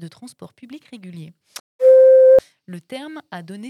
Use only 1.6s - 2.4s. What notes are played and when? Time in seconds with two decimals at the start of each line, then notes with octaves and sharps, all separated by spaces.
1.82 C5